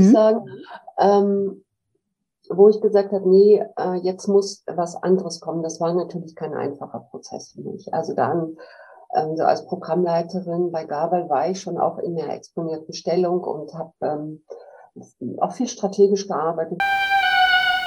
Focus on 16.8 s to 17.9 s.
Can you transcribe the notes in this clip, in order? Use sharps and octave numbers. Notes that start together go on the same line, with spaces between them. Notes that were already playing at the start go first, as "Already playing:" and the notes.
Already playing: G5
F#5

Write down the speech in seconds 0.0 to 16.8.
ich sagen, ähm, wo ich gesagt habe, nee, äh, jetzt muss was anderes kommen. Das war natürlich kein einfacher Prozess für mich. Also dann ähm, so als Programmleiterin bei Gabel war ich schon auch in der exponierten Stellung und habe ähm, auch viel strategisch gearbeitet.